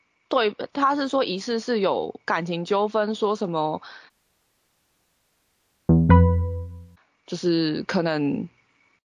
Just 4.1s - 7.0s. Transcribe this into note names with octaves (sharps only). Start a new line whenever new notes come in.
E2
F2 B4 B5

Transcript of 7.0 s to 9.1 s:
就是可能，